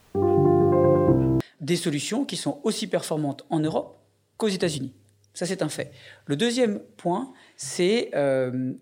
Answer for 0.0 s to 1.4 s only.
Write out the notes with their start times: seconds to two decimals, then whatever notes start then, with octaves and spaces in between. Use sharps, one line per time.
0.14 G2 G4
0.22 F4
0.30 G4
0.37 D3 F3
0.45 F4
0.61 G2 G4
0.72 C5
0.84 D3 F3 C5
0.95 C5
1.07 C2 E4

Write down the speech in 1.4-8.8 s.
des solutions qui sont aussi performantes en Europe qu'aux États-Unis. Ça, c'est un fait. Le deuxième point, c'est